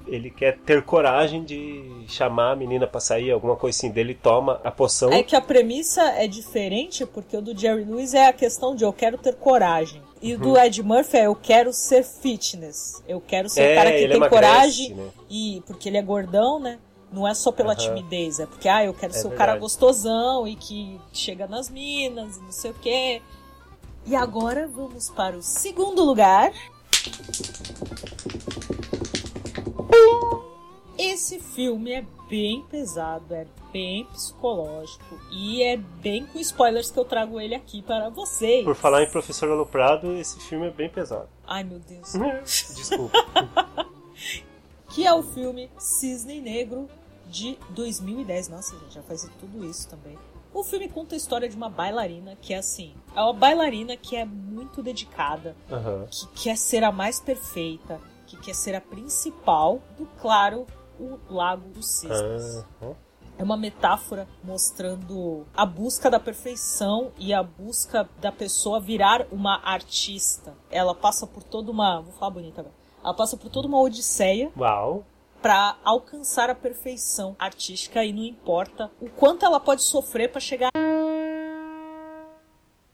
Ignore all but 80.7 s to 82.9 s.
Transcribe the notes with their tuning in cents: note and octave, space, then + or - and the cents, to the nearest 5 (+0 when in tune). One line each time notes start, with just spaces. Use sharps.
D#4 +20